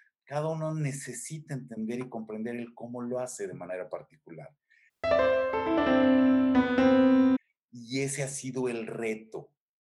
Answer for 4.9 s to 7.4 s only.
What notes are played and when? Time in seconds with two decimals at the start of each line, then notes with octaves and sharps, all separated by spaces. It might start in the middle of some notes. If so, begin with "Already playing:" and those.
5.04 E5
5.11 D5
5.19 C5
5.53 A4
5.66 E4
5.77 D4
5.86 C4
6.55 B3
6.78 C4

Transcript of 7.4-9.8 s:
Y ese ha sido el reto